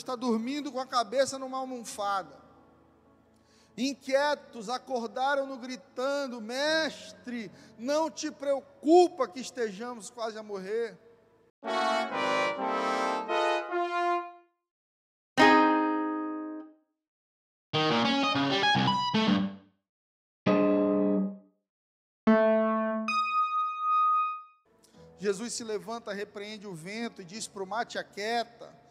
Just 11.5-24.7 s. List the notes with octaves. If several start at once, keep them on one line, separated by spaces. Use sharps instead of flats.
A3 A#3 C#4 E4 F#4
G#1 F2 C4 A#4 B4 D5
G3 A#3 C4 D#4 E4 A4
F4 G#4 A4 B4 D#5
F4
C4 D#4 G#4
D#3
A#2
C#4
D#5
C#3
G3
G#5
C2
B5
A3
G2
G3 D4 G#4 C5 C#5 D#5
A3
D#6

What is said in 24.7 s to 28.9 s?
Jesus se levanta, repreende o vento e diz para o mar: Te aquieta.